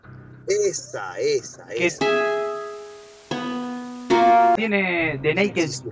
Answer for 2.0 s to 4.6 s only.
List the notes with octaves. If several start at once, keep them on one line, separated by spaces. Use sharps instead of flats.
G#4 E5
B3
A#3 F4 F#4